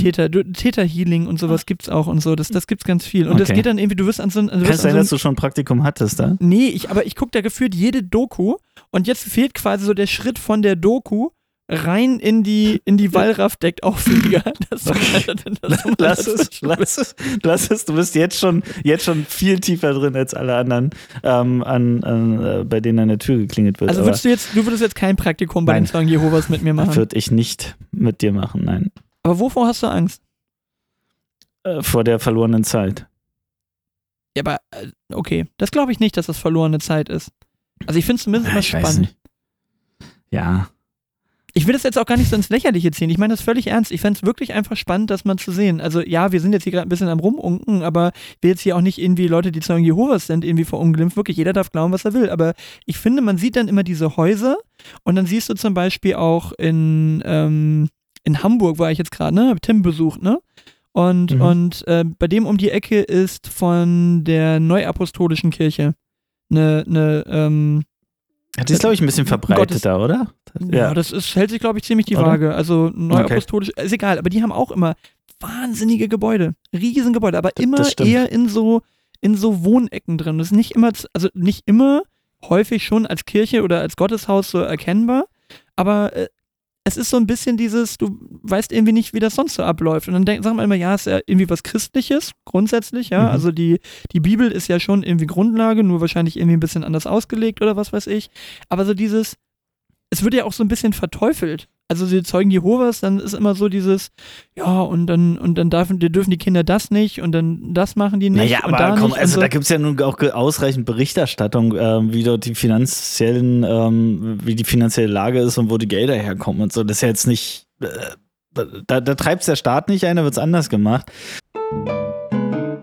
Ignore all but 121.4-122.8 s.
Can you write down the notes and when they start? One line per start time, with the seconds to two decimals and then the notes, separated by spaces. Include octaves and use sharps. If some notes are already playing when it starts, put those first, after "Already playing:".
121.56 A4
121.71 D2 G#2
121.87 B4 D5
122.32 C3 G#3 A#3 B3 B4
122.52 D3 D#4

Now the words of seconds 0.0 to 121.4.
Täter, du- Täterhealing und sowas gibt's auch und so, das, das gibt's ganz viel und das Okay. geht dann irgendwie, du wirst an so ein, Kann es sein, so dass du schon ein Praktikum hattest da? Nee, ich, aber ich gucke da gefühlt jede Doku und jetzt fehlt quasi so der Schritt von der Doku rein in die, in die Wallraff-Deckt-Auflieger. Das, das, das, Lass es, lass es, lass es. Du bist jetzt schon, jetzt schon viel tiefer drin als alle anderen, ähm, an, an, äh, bei denen an der Tür geklingelt wird. Also würdest du jetzt, du würdest jetzt kein Praktikum bei den Zeugen Jehovas mit mir machen. würde ich nicht mit dir machen, nein. Aber wovor hast du Angst? Äh, vor der verlorenen Zeit. Ja, aber äh, okay, das glaube ich nicht, dass das verlorene Zeit ist. Also ich finde es zumindest ich weiß spannend. Ja, Ich will das jetzt auch gar nicht so ins Lächerliche ziehen. Ich meine das völlig ernst. Ich fände es wirklich einfach spannend, das mal zu sehen. Also ja, wir sind jetzt hier gerade ein bisschen am Rumunken, aber wir jetzt hier auch nicht irgendwie Leute, die Zeugen Jehovas sind, irgendwie verunglimpft. Wirklich, jeder darf glauben, was er will. Aber ich finde, man sieht dann immer diese Häuser und dann siehst du zum Beispiel auch in, ähm, in Hamburg war ich jetzt gerade, ne? Hab Tim besucht, ne? Und, Mhm. und äh, bei dem um die Ecke ist von der Neuapostolischen Kirche eine, eine ähm, die ist, glaube ich, ein bisschen verbreiteter, oder? Ja, das ist, hält sich, glaube ich, ziemlich die Oder? Waage. Also neuapostolisch, ist egal, aber die haben auch immer wahnsinnige Gebäude, Riesengebäude, aber immer eher in so, in so Wohnecken drin. Das ist nicht immer, also nicht immer, häufig schon als Kirche oder als Gotteshaus so erkennbar, aber äh, es ist so ein bisschen dieses, du weißt irgendwie nicht, wie das sonst so abläuft. Und dann denk, sagen wir immer, ja, ist ja irgendwie was Christliches, grundsätzlich, ja. Mhm. Also die, die Bibel ist ja schon irgendwie Grundlage, nur wahrscheinlich irgendwie ein bisschen anders ausgelegt oder was weiß ich. Aber so dieses, es wird ja auch so ein bisschen verteufelt. Also die Zeugen Jehovas, dann ist immer so dieses, ja, und dann, und dann dürfen, dürfen die Kinder das nicht und dann das machen die nicht. Naja, und aber da komm, also so. da gibt es ja nun auch ausreichend Berichterstattung, ähm, wie dort die finanziellen, ähm, wie die finanzielle Lage ist und wo die Gelder herkommen und so. Das ist ja jetzt nicht, äh, da, da treibt es der Staat nicht ein, da wird es anders gemacht.